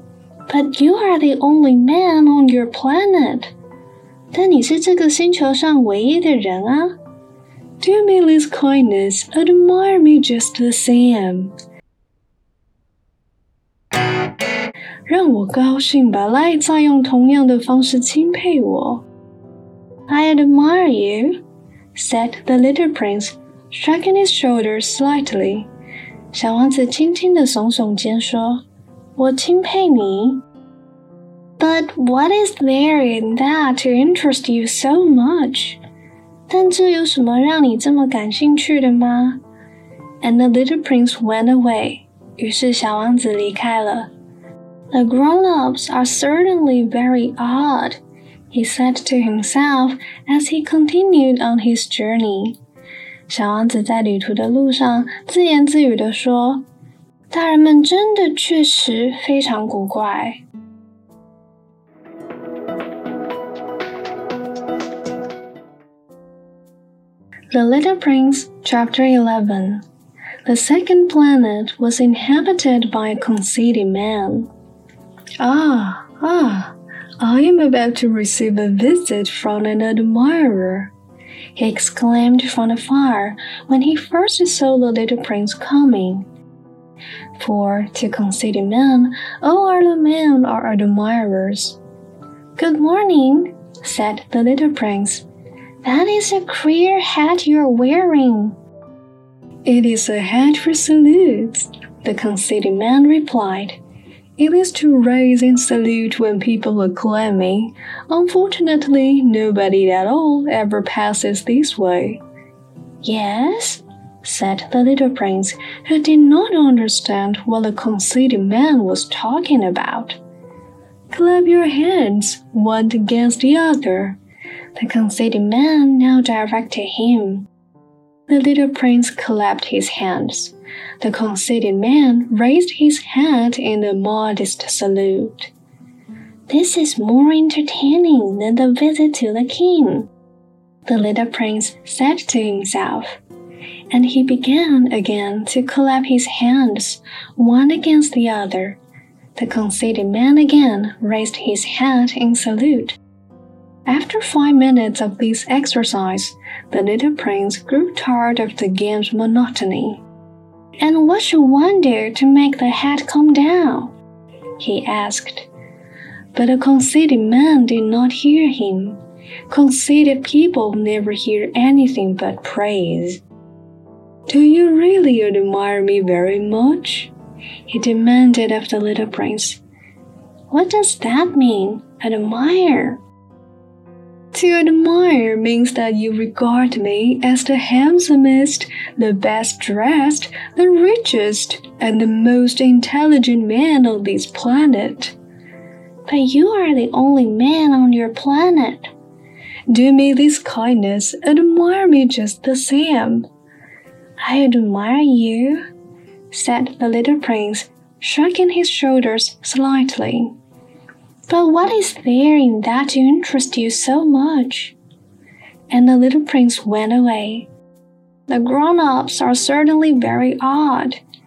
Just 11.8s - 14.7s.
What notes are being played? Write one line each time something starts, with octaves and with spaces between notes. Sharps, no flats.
G#2 B2 D#3 F#4
A3 B3 C#5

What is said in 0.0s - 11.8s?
But you are the only man on your planet. 但你是这个星球上唯一的人啊。Do me this kindness, admire me just the same.